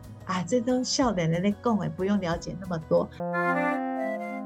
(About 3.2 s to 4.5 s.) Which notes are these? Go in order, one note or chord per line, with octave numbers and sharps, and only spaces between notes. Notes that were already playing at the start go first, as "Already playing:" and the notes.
Already playing: F3
F4
C4
D4
F3
G#3 E5
F5
C4